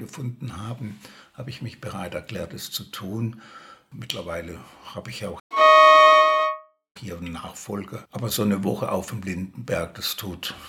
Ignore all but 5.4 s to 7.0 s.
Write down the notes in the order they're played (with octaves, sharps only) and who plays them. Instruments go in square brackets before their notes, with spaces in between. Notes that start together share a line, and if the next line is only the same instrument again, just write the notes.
[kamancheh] D#5 C#6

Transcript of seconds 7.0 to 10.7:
hier einen Nachfolger. Aber so eine Woche auf dem Lindenberg, das tut